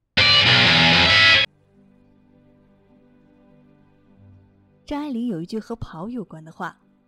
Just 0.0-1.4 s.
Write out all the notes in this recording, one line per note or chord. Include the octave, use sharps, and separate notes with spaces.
G#2 D5
B1
E2
F2
C#5 E5